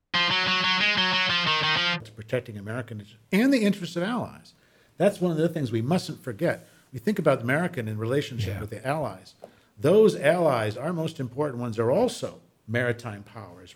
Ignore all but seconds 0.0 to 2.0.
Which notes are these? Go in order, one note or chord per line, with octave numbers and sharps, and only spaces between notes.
F3
F#3
F#3
F#3
G#3
F#3
F#3
F3
D#3
D#3
F3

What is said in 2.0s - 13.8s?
to protecting American and the interests of allies. That's one of the things we mustn't forget. We think about American in relationship Yeah. with the allies. Those allies, our most important ones, are also maritime powers,